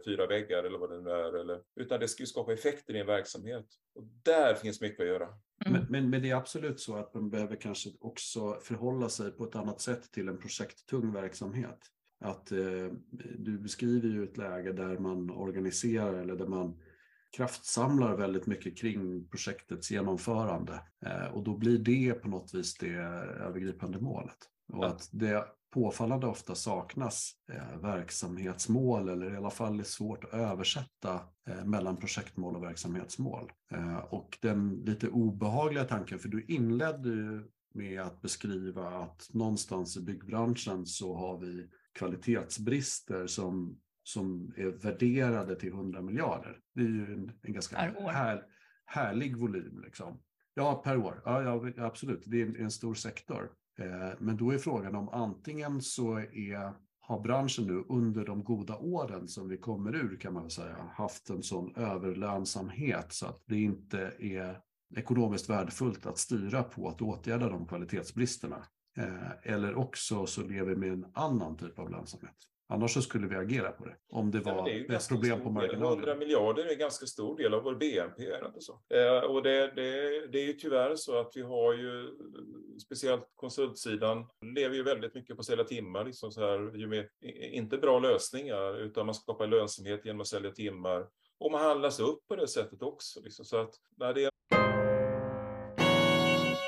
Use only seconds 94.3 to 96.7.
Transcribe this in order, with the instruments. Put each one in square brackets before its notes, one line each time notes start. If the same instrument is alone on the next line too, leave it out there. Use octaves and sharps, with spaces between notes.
[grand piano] A1 F2 D#6 [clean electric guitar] C3 [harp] G#3 C5
[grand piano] A1 E3 [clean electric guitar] E2 D3 F#3 [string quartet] C#5 F#5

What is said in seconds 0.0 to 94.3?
fyra väggar eller vad det nu är. Eller, utan det ska ju skapa effekter i en verksamhet. Och där finns mycket att göra. Mm. Men, men, men, det är absolut så att man behöver kanske också förhålla sig på ett annat sätt till en projekttung verksamhet. Att eh, du beskriver ju ett läge där man organiserar eller där man kraftsamlar väldigt mycket kring projektets genomförande. Eh, och då blir det på något vis det övergripande målet. Och att det påfallande ofta saknas eh, verksamhetsmål eller i alla fall är svårt att översätta eh, mellan projektmål och verksamhetsmål. Eh, och den lite obehagliga tanken, för du inledde ju med att beskriva att någonstans i byggbranschen så har vi kvalitetsbrister som som är värderade till 100 miljarder. Det är ju en, en ganska här, härlig volym. Liksom. Ja, per år. Ja, ja absolut. Det är en, en stor sektor. Eh, men då är frågan om antingen så är, har branschen nu under de goda åren som vi kommer ur kan man väl säga haft en sån överlönsamhet så att det inte är ekonomiskt värdefullt att styra på att åtgärda de kvalitetsbristerna. Eh, eller också så lever vi med en annan typ av lönsamhet. Annars så skulle vi agera på det. Om det var ja, det ett problem på marginalen. 100 miljarder är en ganska stor del av vår BNP. Inte så? Eh, och det, det, det är ju tyvärr så att vi har ju, speciellt konsultsidan, lever ju väldigt mycket på att sälja timmar. Liksom så här, ju mer, inte bra lösningar, utan man skapar lönsamhet genom att sälja timmar. Och man handlas upp på det sättet också. Liksom. Så att det är